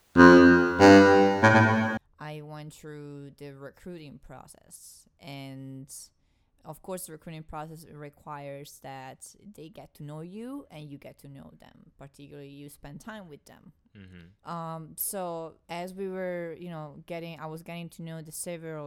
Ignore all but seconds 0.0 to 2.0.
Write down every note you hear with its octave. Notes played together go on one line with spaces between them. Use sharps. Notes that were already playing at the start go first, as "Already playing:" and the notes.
F2
G2
A2
A2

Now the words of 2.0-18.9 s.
I went through the recruiting process. And of course the recruiting process requires that they get to know you and you get to know them particularly you spend time with them Mm-hmm. um, so as we were you know getting i was getting to know the several